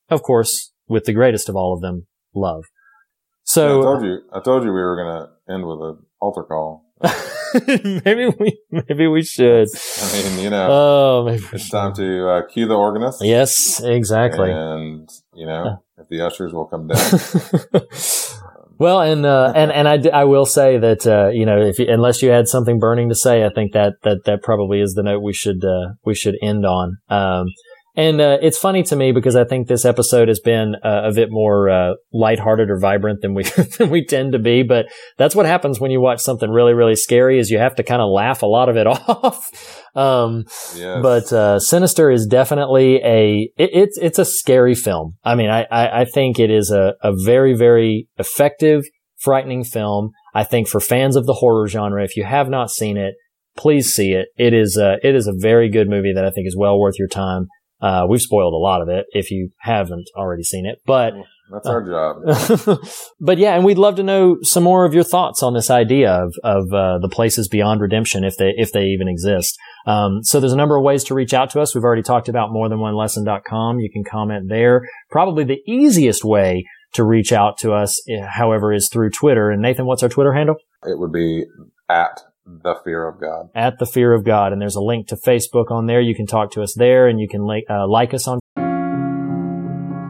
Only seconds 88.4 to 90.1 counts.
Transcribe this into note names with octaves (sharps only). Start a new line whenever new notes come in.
F2 C#4 F4
C#3
F2
C#3
C#4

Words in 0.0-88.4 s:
of course, with the greatest of all of them, love. So I told you, I told you we were going to end with an altar call. maybe we maybe we should. I mean, you know, Oh, maybe it's time to uh, cue the organist. Yes, exactly. And, you know, if the ushers will come down. well, and uh, and and I, d- I will say that uh, you know if you, unless you had something burning to say, I think that that that probably is the note we should uh, we should end on. Um, and uh, it's funny to me because I think this episode has been uh, a bit more uh, lighthearted or vibrant than we than we tend to be. But that's what happens when you watch something really really scary is you have to kind of laugh a lot of it off. um, yes. but uh, Sinister is definitely a it, it's it's a scary film. I mean, I I, I think it is a, a very very effective, frightening film. I think for fans of the horror genre, if you have not seen it, please see it. It is a, it is a very good movie that I think is well worth your time. Uh, we've spoiled a lot of it if you haven't already seen it, but That's our job. but yeah, and we'd love to know some more of your thoughts on this idea of of uh, the places beyond redemption, if they if they even exist. Um, so there's a number of ways to reach out to us. We've already talked about more than one lesson.com. You can comment there. Probably the easiest way to reach out to us, eh, however, is through Twitter. And Nathan, what's our Twitter handle? It would be at the fear of God. at the fear of God. And there's a link to Facebook on there. You can talk to us there and you can like, uh, like us on